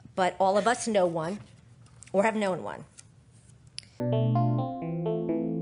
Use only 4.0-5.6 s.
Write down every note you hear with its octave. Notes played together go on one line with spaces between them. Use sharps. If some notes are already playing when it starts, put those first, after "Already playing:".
Already playing: B2 D4
A3
F4
C4
E3
A3
E3